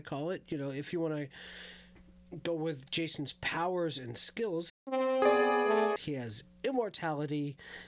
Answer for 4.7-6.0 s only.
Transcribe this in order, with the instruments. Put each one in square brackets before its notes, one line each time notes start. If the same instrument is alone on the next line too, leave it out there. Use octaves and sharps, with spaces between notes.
[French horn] C4
[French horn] B3 [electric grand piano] G#4 D5
[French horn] A3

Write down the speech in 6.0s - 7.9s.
he has immortality,